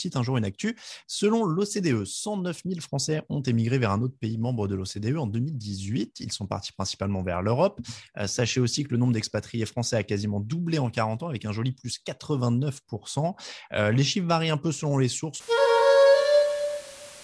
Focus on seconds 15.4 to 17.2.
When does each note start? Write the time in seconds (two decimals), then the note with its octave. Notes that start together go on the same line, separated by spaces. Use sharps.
15.48 A#4
15.57 C#5
15.66 A#4
15.81 C#5
16.14 D5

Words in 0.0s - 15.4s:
site Un jour, une actu. Selon l'OCDE, 109 000 Français ont émigré vers un autre pays membre de l'OCDE en 2018. Ils sont partis principalement vers l'Europe. Euh, sachez aussi que le nombre d'expatriés français a quasiment doublé en 40 ans avec un joli plus 89%. Euh, les chiffres varient un peu selon les sources.